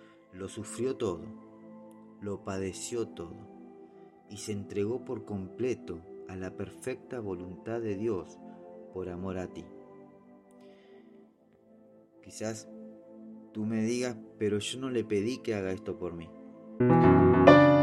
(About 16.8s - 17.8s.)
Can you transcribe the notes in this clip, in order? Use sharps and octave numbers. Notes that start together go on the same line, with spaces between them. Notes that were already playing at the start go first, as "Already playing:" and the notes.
Already playing: B2
E3
F#2
F#2
F#2
C#3 D4 D5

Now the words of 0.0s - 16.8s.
Lo sufrió todo, lo padeció todo, y se entregó por completo a la perfecta voluntad de Dios por amor a ti. Quizás tú me digas, pero yo no le pedí que haga esto por mí.